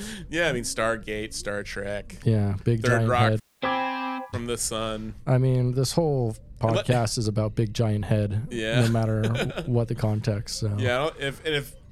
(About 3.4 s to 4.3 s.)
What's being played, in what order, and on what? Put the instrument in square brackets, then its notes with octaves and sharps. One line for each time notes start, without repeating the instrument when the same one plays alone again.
[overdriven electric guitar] C4 [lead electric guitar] C5 G5 [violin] G#5 B5 [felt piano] D6 G#6 B6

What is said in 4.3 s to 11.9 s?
from the Sun. I mean, this whole podcast is about big giant head. Yeah. no matter what the context. So Yeah, if and if